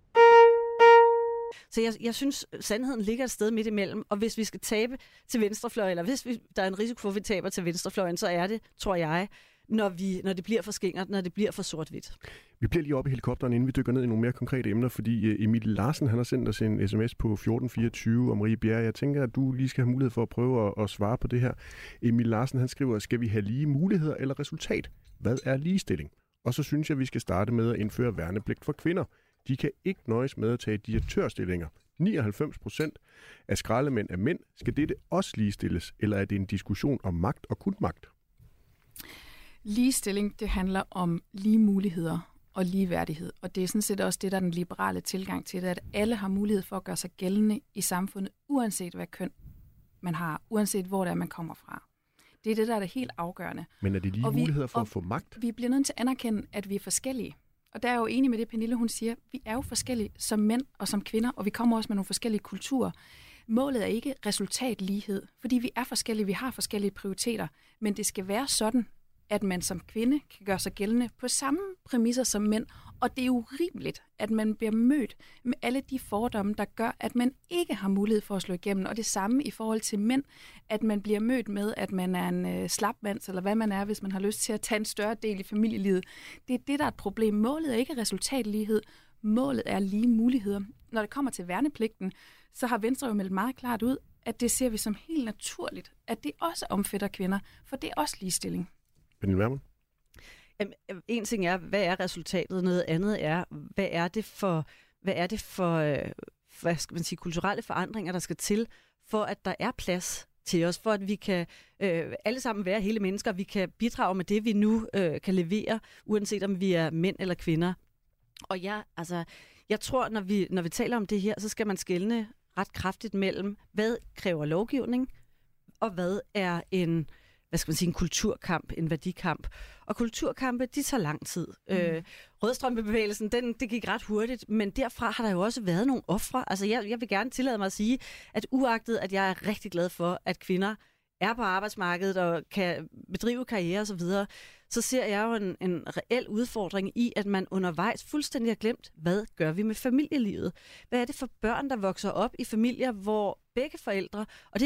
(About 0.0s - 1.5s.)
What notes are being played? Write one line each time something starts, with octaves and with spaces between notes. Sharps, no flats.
A#4
A#4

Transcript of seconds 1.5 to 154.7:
Så jeg, jeg synes, sandheden ligger et sted midt imellem, og hvis vi skal tabe til venstrefløjen, eller hvis vi, der er en risiko for, at vi taber til venstrefløjen, så er det, tror jeg, når, vi, når det bliver for skingert, når det bliver for sort-hvidt. Vi bliver lige oppe i helikopteren, inden vi dykker ned i nogle mere konkrete emner, fordi øh, Emil Larsen han har sendt os en sms på 1424 om Marie Bjerre. Jeg tænker, at du lige skal have mulighed for at prøve at, at svare på det her. Emil Larsen han skriver, skal vi have lige muligheder eller resultat? Hvad er ligestilling? Og så synes jeg, at vi skal starte med at indføre værnepligt for kvinder. De kan ikke nøjes med at tage direktørstillinger. 99 procent af skraldemænd er mænd. Skal dette også ligestilles, eller er det en diskussion om magt og kun magt? Ligestilling, det handler om lige muligheder og ligeværdighed. Og det er sådan set også det, der er den liberale tilgang til det, at alle har mulighed for at gøre sig gældende i samfundet, uanset hvad køn man har, uanset hvor det er, man kommer fra. Det er det, der er det helt afgørende. Men er det lige Og vi- muligheder for og at få magt? Vi bliver nødt til at anerkende, at vi er forskellige. Og der er jeg jo enig med det, Pernille hun siger. Vi er jo forskellige som mænd og som kvinder, og vi kommer også med nogle forskellige kulturer. Målet er ikke resultatlighed, fordi vi er forskellige, vi har forskellige prioriteter, men det skal være sådan, at man som kvinde kan gøre sig gældende på samme præmisser som mænd, og det er urimeligt, at man bliver mødt med alle de fordomme, der gør, at man ikke har mulighed for at slå igennem, og det samme i forhold til mænd, at man bliver mødt med, at man er en øh, slapmand, eller hvad man er, hvis man har lyst til at tage en større del i familielivet. Det er det, der er et problem. Målet er ikke resultatlighed, målet er lige muligheder. Når det kommer til værnepligten, så har Venstre jo meldt meget klart ud, at det ser vi som helt naturligt, at det også omfatter kvinder, for det er også ligestilling. Pernille Vermund? Jamen, øh, en ting er, hvad er resultatet? Noget andet er, hvad er det for, hvad er det for, øh, hvad skal man sige, kulturelle forandringer, der skal til, for at der er plads til os, for at vi kan øh, alle sammen være hele mennesker, vi kan bidrage med det, vi nu øh, kan levere, uanset om vi er mænd eller kvinder. Og jeg, altså, jeg tror, når vi, når vi taler om det her, så skal man skelne ret kraftigt mellem, hvad kræver lovgivning, og hvad er en, hvad skal man sige, en kulturkamp, en værdikamp. Og kulturkampe, de tager lang tid. Mm. Øh, Rødstrømpebevægelsen, den, det gik ret hurtigt, men derfra har der jo også været nogle ofre. Altså jeg, jeg vil gerne tillade mig at sige, at uagtet, at jeg er rigtig glad for, at kvinder er på arbejdsmarkedet og kan bedrive karriere osv., så, så ser jeg jo en, en reel udfordring i, at man undervejs fuldstændig har glemt, hvad gør vi med familielivet? Hvad er det for børn, der vokser op i familier, hvor begge forældre, og det